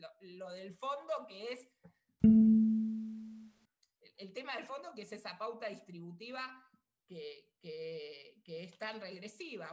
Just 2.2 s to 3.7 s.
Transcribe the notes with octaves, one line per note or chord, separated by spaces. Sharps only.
A3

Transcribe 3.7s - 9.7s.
el tema del fondo, que es esa pauta distributiva que, es tan regresiva.